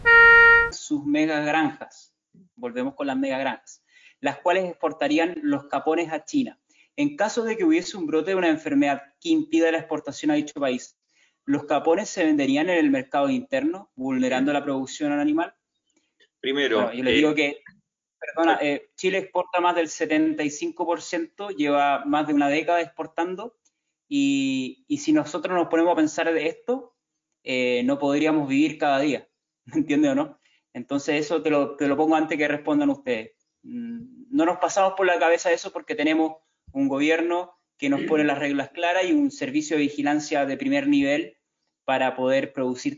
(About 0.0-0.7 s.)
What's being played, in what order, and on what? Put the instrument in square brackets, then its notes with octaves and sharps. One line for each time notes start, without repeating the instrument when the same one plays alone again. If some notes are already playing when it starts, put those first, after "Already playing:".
[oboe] A#4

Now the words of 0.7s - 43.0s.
sus mega granjas, volvemos con las megagranjas, las cuales exportarían los capones a China. En caso de que hubiese un brote de una enfermedad que impida la exportación a dicho país, ¿los capones se venderían en el mercado interno, vulnerando la producción animal? Primero, yo le digo eh, que, perdona, eh, Chile exporta más del 75%, lleva más de una década exportando, y, si nosotros nos ponemos a pensar de esto, eh, no podríamos vivir cada día, ¿me entiende o no? Entonces eso te lo, te lo pongo antes que respondan ustedes. Mm, no nos pasamos por la cabeza eso porque tenemos un gobierno que nos pone las reglas claras y un servicio de vigilancia de primer nivel para poder producir